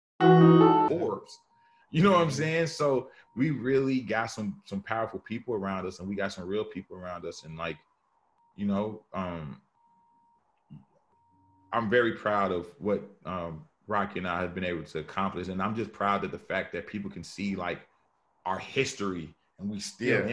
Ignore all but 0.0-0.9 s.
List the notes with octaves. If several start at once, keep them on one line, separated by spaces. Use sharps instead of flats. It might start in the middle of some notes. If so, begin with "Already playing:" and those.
E3 F#4
D#4
A4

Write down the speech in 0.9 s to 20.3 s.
Forbes. You know what I'm saying? So we really got some some powerful people around us, and we got some real people around us. And like, you know, um, I'm very proud of what um, Rockie and I have been able to accomplish. And I'm just proud of the fact that people can see like our history and we still yeah.